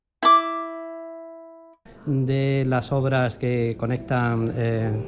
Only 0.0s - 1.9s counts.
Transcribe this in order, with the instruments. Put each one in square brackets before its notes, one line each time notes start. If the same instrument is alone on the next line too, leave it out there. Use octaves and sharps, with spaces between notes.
[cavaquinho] E4 D6